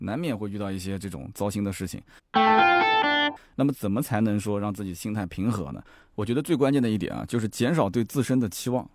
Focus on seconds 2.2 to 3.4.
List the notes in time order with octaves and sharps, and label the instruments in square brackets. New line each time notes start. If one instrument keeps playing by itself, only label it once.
[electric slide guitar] A3 [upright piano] G5
[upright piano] A5
[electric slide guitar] F4 [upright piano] G5
[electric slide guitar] A4
D4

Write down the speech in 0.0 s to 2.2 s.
难免会遇到一些这种糟心的事情。